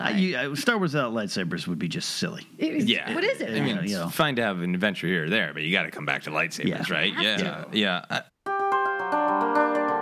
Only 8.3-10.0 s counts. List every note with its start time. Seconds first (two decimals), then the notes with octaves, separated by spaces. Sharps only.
8.46 G4
8.59 G4
8.72 C5
8.85 F5
8.99 F#3
9.12 D4
9.28 G3
9.41 A#3
9.55 D4
9.75 D5
9.88 D3